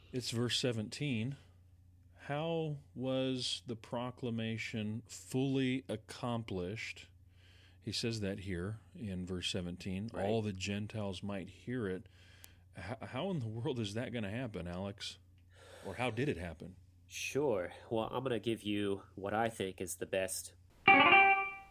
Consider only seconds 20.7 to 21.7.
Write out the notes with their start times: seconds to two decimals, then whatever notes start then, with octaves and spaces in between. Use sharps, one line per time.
20.88 G4
20.94 C#4
21.00 D4
21.06 F4
21.12 G4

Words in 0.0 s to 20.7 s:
It's verse 17. How was the proclamation fully accomplished? He says that here in verse 17. Right. All the Gentiles might hear it. How in the world is that going to happen, Alex? Or how did it happen? Sure. Well, I'm going to give you what I think is the best